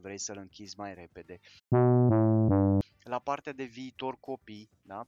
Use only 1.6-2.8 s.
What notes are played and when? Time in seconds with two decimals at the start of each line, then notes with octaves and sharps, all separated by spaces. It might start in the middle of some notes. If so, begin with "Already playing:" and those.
1.72 B2
2.09 A2
2.49 G2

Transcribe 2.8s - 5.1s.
La partea de viitor copii, da?